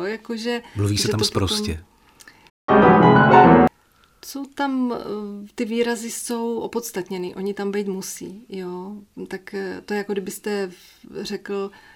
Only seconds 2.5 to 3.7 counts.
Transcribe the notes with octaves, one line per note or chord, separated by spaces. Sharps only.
C#2 G3 G4 G#4 D#5 C#6
G#2 F3 F#3 G4 B4 D#6
C3 F3 G#3 G#4 B5
D2 C3 F#6
F#4 G#4 C5 F#5 A5 A#5
E2 E3 F#3 A3 A#3